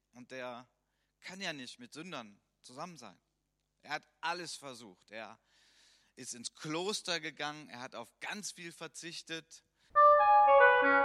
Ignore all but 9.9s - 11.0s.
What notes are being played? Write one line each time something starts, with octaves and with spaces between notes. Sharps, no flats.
D5
G#5
C#5
B4
C#4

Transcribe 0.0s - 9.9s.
und der kann ja nicht mit Sündern zusammen sein. Er hat alles versucht. Er ist ins Kloster gegangen, er hat auf ganz viel verzichtet,